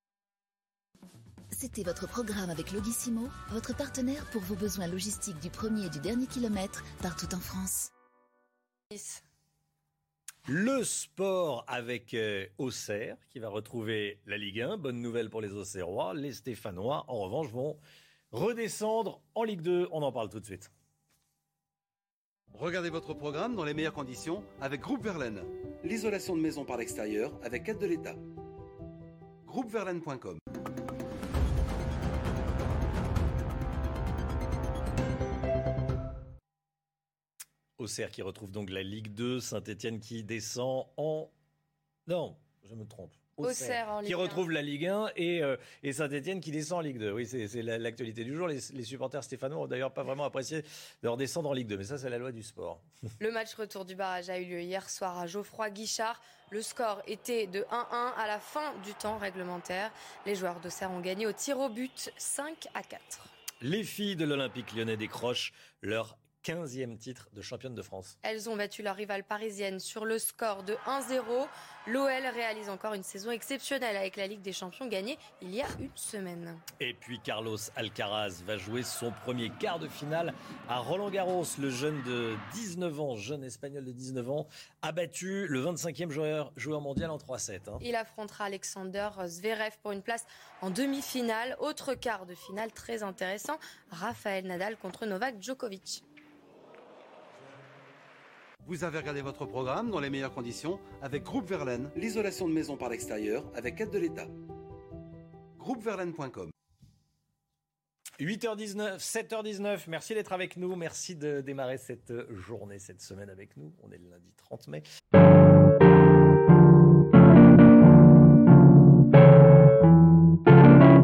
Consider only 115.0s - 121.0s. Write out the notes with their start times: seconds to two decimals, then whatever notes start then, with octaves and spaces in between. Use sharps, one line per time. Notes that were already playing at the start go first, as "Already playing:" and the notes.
115.14 G2 D3 F3 A4 C#5
115.80 F2 D3 F3 G4 A#4
116.48 E2 D3 F3
117.13 F2 C#3 F3 A3 C#4
117.29 E4
117.36 A#3 D4
117.59 A#3 D4
117.80 E2 D3 F3
118.47 D2 C#3 F3
119.13 D2 C#3 E3 A4 C#5
119.81 F2 E3
120.47 C#2 C#3 F3 F4 A4
120.64 A#3 D4
120.81 C#4 E4